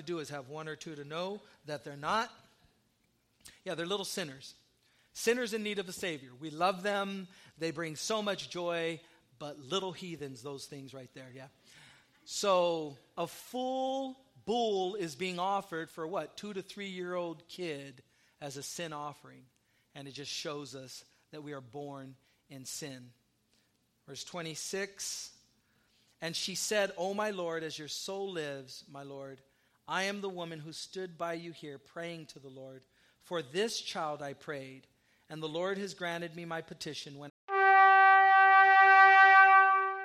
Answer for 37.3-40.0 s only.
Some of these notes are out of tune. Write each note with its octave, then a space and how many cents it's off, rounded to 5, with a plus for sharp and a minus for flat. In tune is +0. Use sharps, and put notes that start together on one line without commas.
G4 -25